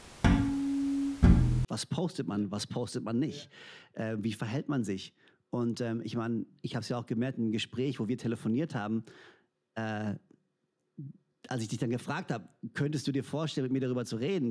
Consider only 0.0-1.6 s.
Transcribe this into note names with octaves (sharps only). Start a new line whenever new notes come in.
C#4
E1 D#4